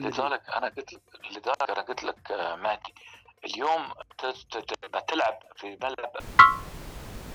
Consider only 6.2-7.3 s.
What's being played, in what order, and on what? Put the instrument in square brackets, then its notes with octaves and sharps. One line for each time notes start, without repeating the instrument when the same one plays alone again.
[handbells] C6 C#6 E6 F6 B6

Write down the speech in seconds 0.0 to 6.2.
مدريد؟ لذلك أنا قلت لذلك أنا قلت لك مهدي اليوم تلعب في ملعب